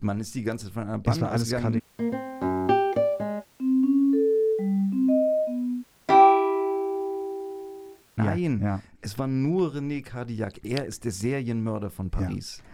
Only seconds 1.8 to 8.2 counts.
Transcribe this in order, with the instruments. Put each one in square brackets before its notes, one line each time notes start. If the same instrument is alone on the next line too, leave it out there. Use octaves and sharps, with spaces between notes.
[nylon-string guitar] A#3
C4
F#2
G4
D5
G#3
[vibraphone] C4
C#4
A4
G3
C4
D#5
B3
[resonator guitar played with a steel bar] E4 G4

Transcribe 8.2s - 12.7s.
Nein, ja. es war nur René Cardillac. Er ist der Serienmörder von Paris.